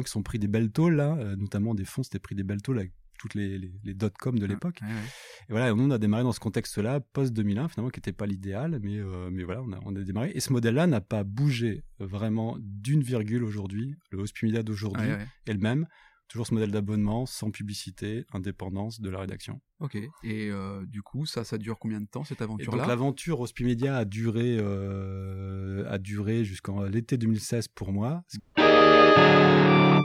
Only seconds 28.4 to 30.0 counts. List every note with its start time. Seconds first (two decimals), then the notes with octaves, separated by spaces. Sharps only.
28.58 D#4 G4 G#4 A#4 D5 D#5
29.17 D3 F#3
29.67 D6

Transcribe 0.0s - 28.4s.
qui sont pris des belles tôles, là, euh, notamment des fonds, c'était pris des belles tôles avec toutes les, les, les dot-com de l'époque. Et voilà, on a démarré dans ce contexte-là, post-2001, finalement, qui n'était pas l'idéal, mais, euh, mais voilà, on a, on a démarré. Et ce modèle-là n'a pas bougé vraiment d'une virgule aujourd'hui. Le Hospimedia d'aujourd'hui est le même toujours ce modèle d'abonnement, sans publicité, indépendance de la rédaction. Ok. Et euh, du coup, ça, ça dure combien de temps cette aventure-là Donc l'aventure Hospimedia a duré, euh, a duré jusqu'en l'été 2016 pour moi, parce mmh.